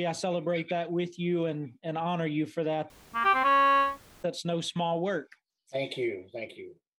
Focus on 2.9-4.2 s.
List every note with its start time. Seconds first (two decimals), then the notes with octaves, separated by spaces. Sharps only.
3.15 A#3
3.24 G4
3.34 C4
3.44 C#4